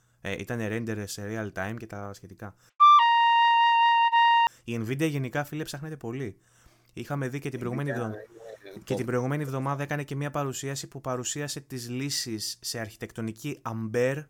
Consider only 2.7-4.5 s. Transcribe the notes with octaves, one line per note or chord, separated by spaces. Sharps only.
D6
A#5
A#5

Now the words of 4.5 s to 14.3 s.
Η Nvidia γενικά φίλε ψάχνεται πολύ. Είχαμε δει και την, προηγούμενη εβδομάδα, και την προηγούμενη εβδομάδα έκανε και μια παρουσίαση που παρουσίασε τις λύσεις σε αρχιτεκτονική Ampere